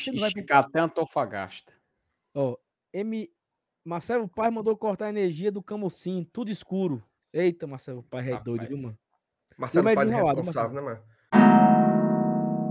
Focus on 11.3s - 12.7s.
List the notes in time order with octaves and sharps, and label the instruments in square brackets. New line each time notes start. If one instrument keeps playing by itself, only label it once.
[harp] D#3 E3 F#3 G#3 A3 B3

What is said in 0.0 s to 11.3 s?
vai vai esticar até Antofagasta. Ó, M. Marcelo Paz mandou cortar a energia do Camocim, tudo escuro. Eita, Marcelo Paz é doido, viu, mano? Marcelo Como é é responsável, né, mano?